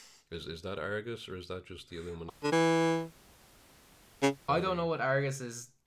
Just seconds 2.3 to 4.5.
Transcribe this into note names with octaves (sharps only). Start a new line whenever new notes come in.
D3
E3
C#3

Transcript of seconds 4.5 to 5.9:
I don't know what Argus's